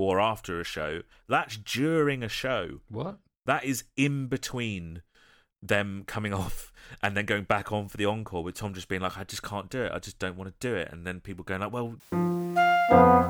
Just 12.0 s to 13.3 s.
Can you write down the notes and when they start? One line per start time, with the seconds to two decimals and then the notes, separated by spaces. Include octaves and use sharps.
12.12 F3
12.56 F5
12.91 F2 B3 C5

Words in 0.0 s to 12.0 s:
or after a show, that's during a show. What? That is in between them coming off and then going back on for the encore with Thom just being like, I just can't do it. I just don't want to do it. And then people going like, well,